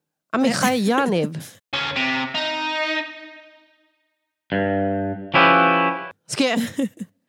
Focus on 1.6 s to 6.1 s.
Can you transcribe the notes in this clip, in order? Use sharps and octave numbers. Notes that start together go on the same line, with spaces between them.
D2 C#4
C3
D#4
G2
F3 C#4 E4 G4 B4